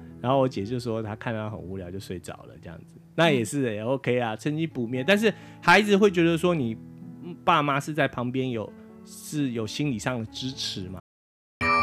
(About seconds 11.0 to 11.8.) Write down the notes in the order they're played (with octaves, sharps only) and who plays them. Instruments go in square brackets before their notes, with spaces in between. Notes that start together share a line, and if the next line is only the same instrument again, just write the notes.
[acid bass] E2 [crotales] D6 A#6 D7